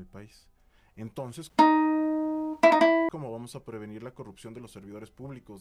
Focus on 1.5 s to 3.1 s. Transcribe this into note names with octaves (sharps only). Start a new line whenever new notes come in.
D#4
E4
D#4
E4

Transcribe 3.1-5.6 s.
¿cómo vamos a prevenir la corrupción de los servidores públicos